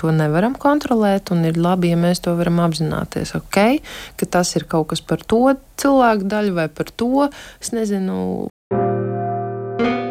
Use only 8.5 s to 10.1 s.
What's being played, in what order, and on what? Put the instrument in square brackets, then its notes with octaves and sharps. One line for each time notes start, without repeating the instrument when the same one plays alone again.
[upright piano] A#2 G3 C4 F4
[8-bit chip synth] A#3
B3